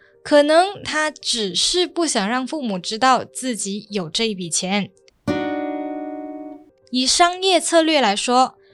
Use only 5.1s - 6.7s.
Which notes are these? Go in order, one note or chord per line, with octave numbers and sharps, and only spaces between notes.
D4 D#4 F#4